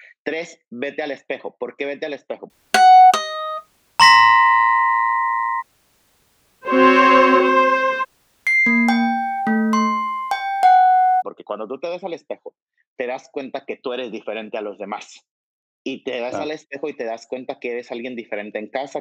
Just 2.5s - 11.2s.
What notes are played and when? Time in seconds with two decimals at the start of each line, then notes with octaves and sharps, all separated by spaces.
2.74 F#5
3.14 D#5
4.00 A#5 C6 A#6 B6
6.69 C4 F#4 C5 C#5
7.43 C5
8.47 C7
8.66 A#3
8.89 G5
9.47 A3
9.73 C6
10.31 G5
10.63 F#5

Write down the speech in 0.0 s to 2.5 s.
Tres, vete al espejo. ¿Por qué vete al espejo?